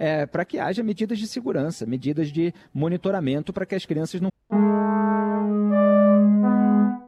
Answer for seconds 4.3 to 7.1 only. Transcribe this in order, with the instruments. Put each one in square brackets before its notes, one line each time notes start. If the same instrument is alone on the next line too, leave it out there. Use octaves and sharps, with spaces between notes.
[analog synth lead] G#3 [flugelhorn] A3
[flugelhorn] D5
B3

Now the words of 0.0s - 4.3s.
para que haja medidas de segurança, medidas medidas de monitoramento para que as crianças não